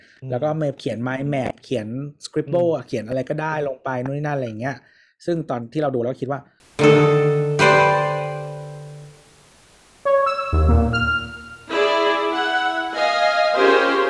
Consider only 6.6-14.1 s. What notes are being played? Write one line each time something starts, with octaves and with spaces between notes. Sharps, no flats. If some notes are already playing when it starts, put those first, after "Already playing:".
D3 D#3 A4
G4 B4 C5 D5
C#5
E6
D#2
A#2
F6
E4 G#4 D5
E4 F#5
D#5 F5 G#5
C#4 F4 G4 G#4 A#4 C5